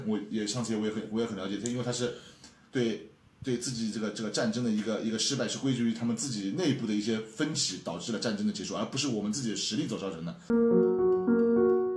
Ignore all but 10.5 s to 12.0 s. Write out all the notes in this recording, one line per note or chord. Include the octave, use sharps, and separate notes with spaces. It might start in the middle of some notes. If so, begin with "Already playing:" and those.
Already playing: A#3
F#3
F#4
A#3
F#4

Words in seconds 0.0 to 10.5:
我也上次我也很我也很了解，他因为他是对对自己这个这个战争的一个一个失败是归结于他们自己内部的一些分歧导致了战争的结束，而不是我们自己的实力所造成的。